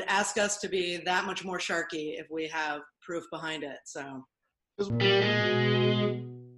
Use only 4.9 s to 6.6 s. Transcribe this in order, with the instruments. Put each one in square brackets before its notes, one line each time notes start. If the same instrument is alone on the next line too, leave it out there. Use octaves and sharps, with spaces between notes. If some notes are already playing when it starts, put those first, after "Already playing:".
Already playing: [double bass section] A#2
[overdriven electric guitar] G3
G#3
[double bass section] B2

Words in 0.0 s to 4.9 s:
ask us to be that much more sharky if we have proof behind it. So, because